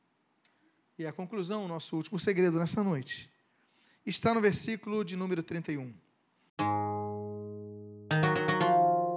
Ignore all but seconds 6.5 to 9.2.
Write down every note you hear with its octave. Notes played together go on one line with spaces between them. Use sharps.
G#2 G#3
D#3 D#4
F#3 F#4
F#3 F#4
F#3 F#4
F3 F4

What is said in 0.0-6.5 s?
e a conclusão, nosso último segredo nesta noite, está no versículo de número 31.